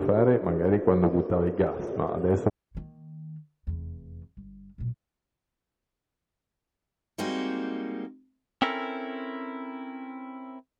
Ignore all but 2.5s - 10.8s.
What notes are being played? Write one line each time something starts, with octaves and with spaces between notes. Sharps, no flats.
D#3 A#3
F1 E2
G1
B1 A#2
G3 G#3 A#3 C4 D#4 F#4
C4 C#4 E4 A4 A#4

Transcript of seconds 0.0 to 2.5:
fare magari quando buttava i gas, ma adesso